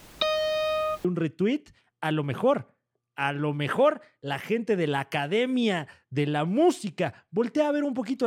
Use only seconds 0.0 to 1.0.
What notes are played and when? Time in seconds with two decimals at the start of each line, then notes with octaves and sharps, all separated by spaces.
0.22 D#5